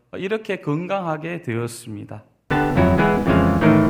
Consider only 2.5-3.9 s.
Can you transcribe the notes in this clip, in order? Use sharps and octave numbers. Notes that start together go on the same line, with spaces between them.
D3 B3 G4 A5
G1 F2 F#3 E4 F#4 A#5
E3 G#3 B3 E4 G#4
F2 C#3 E3 G#3 C5 F5
A2 D#3 E3 A3 D#4 A#4